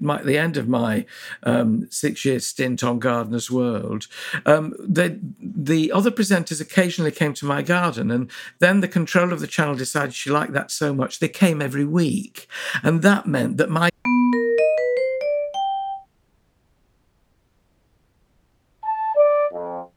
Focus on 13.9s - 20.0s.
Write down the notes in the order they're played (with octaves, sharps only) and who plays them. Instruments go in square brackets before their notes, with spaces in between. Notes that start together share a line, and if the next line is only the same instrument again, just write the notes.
[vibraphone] B3
A#4
D#5
B4
C5
D5
G5
[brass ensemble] A5
D5
F2